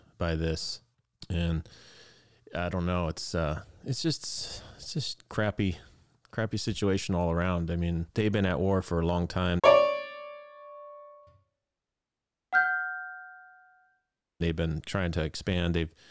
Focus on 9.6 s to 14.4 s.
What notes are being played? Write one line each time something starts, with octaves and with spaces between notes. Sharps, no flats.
C#5 D5
F#5 F6 G6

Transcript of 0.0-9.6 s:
by this, and I don't know. It's uh, it's just it's just crappy crappy situation all around. I mean, they've been at war for a long time.